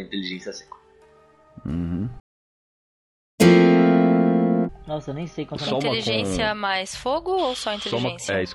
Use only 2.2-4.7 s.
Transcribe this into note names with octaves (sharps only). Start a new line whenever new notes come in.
F3 A3 A#3 C4 E4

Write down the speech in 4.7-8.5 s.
Nossa, eu nem sei quanto Só uma inteligência com- mais fogo ou só Só inteligência? É isso